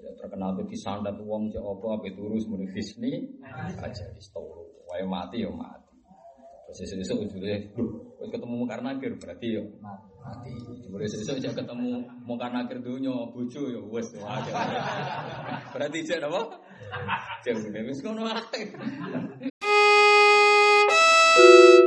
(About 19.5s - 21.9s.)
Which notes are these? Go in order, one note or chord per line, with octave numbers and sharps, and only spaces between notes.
G#4
E5
F4 F#4 B4